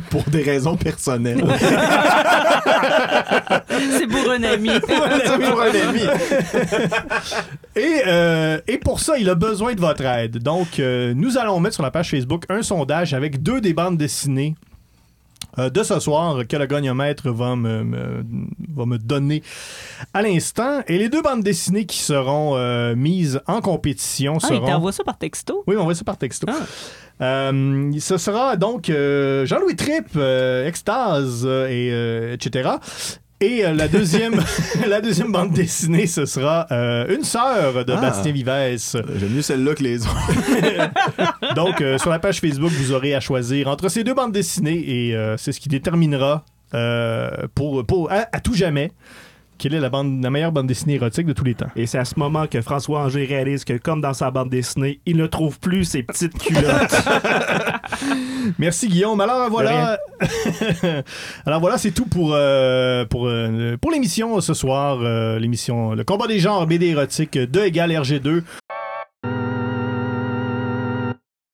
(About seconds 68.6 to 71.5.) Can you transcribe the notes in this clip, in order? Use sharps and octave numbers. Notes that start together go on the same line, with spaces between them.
C#5 D5 E5 G5 A5 C#6
G#2 B2 B3 G4 A#5 F6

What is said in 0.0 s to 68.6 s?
Pour des raisons personnelles. C'est pour un ami. C'est pour un ami. Et, euh, et pour ça, il a besoin de votre aide. Donc, euh, nous allons mettre sur la page Facebook un sondage avec deux des bandes dessinées euh, de ce soir que le gagnomètre va me, me- va me donner à l'instant. Et les deux bandes dessinées qui seront euh, mises en compétition Ah, il seront... t'envoie ça par texto? Oui, on va ça par texto. Ah. Euh, ce sera donc euh, Jean-Louis Tripp, euh, Extase, et, etc. Et la deuxième, la deuxième bande dessinée, ce sera euh, une sœur de Ah. Bastien Vivès. J'aime mieux celle-là que les autres. Donc, euh, sur la page Facebook, vous aurez à choisir entre ces deux bandes dessinées et euh, c'est ce qui déterminera pour, pour à, à tout jamais quelle est la, bande, la meilleure bande dessinée érotique de tous les temps. Et c'est à ce moment que François Anger réalise que, comme dans sa bande dessinée, il ne trouve plus ses petites culottes. Merci Guillaume. Alors voilà. Alors voilà, c'est tout pour euh, pour euh, pour l'émission ce soir, euh, l'émission le combat des genres BD érotique de égal RG2.